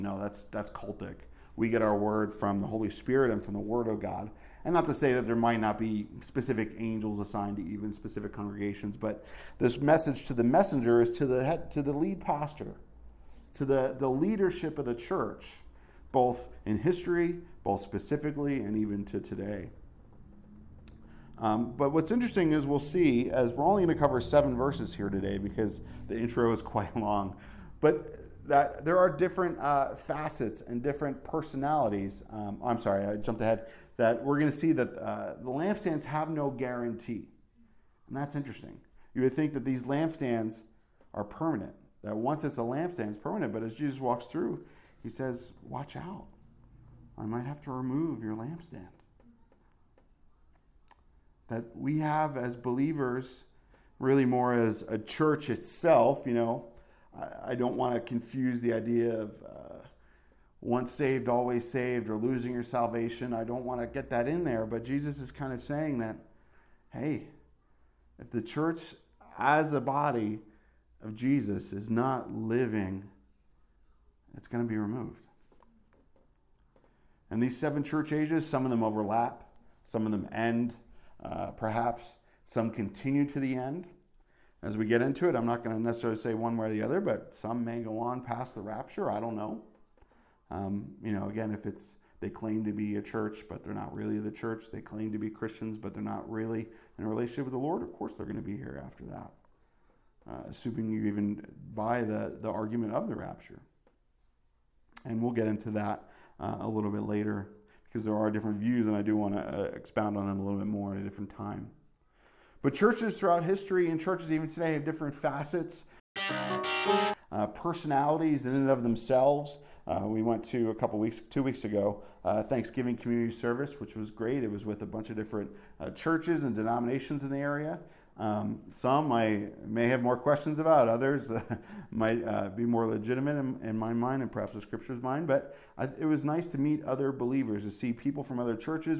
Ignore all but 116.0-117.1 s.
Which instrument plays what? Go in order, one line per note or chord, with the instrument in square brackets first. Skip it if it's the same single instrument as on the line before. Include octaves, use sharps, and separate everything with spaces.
[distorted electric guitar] G4 D5
[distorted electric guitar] C2 [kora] D#4 D5
[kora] F#4
[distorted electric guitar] G4 A#4
[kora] G3 G#3 G#4 [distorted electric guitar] D#4 A4